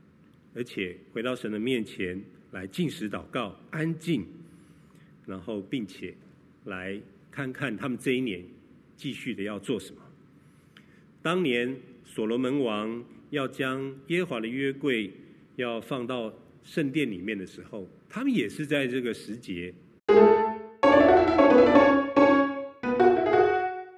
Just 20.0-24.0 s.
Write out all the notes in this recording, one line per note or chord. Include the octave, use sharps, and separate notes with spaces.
G#3 G#4
A3 A4
C#4 C#5
D4 D5
E4 E5
F#4 F#5
E4 E5
E4 E5
C#4 C#5
B3 B4
E4 E5
D4 D5
C#4 C#5
C#4 C#5
B3 B4
F#4
E4
G#4
F#4